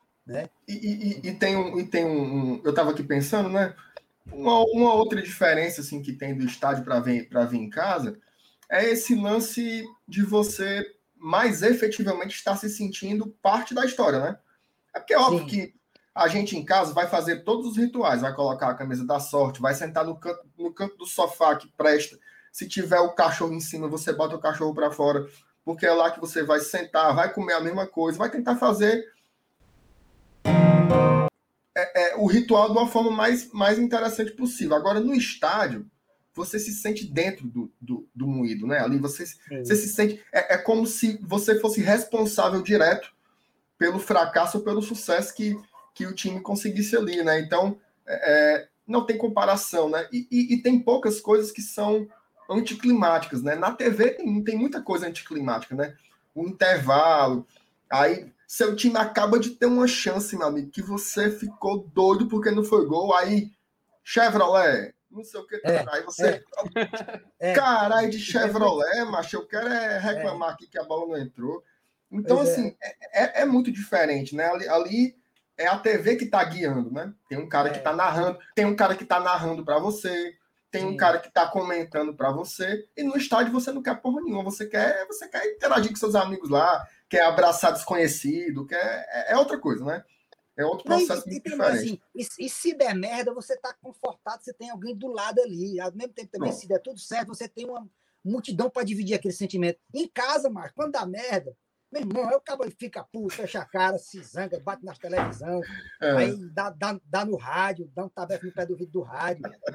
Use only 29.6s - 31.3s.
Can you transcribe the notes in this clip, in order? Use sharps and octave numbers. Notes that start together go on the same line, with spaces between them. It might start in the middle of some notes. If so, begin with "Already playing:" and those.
B2 D#3 F3
B2 D#3 C5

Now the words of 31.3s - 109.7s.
é, é, o ritual de uma forma mais, mais interessante possível. Agora, no estádio, você se sente dentro do, do, do moído, né? Ali você, é. você se sente. É, é, como se você fosse responsável direto pelo fracasso ou pelo sucesso que, que o time conseguisse ali, né? Então, é, é, não tem comparação, né? E, e, e, tem poucas coisas que são anticlimáticas, né? Na TV tem, tem muita coisa anticlimática, né? O intervalo, aí seu time acaba de ter uma chance, meu amigo, que você ficou doido porque não foi gol, aí Chevrolet, não sei o que. É, aí você. É, Caralho, de Chevrolet, macho, eu quero é reclamar é. aqui que a bola não entrou. Então, pois é. assim, é. é. é, muito diferente, né? Ali, ali, é a TV que tá guiando, né? Tem um cara que tá narrando, tem um cara que tá narrando para você, tem Sim. um cara que tá comentando para você, e no estádio você não quer porra nenhuma, você quer, você quer interagir com seus amigos lá, quer abraçar desconhecido, quer, é outra coisa, né? É outro processo Mas, muito diferente. Assim, e, e, se der merda, você está confortado, você tem alguém do lado ali. Ao mesmo tempo também, se der tudo certo, você tem uma multidão para dividir aquele sentimento. Em casa, Marcos, quando dá merda, meu irmão, aí o cabo fica puto, fecha a cara, se zanga, bate na televisão, é. aí dá, dá, dá no rádio, dá um tabefe no pé do vidro do rádio,